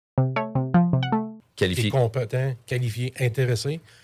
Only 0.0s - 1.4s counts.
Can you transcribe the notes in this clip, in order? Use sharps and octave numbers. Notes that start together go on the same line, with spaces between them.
C3
A3 C#5
C3
F3
C3
F#5
A3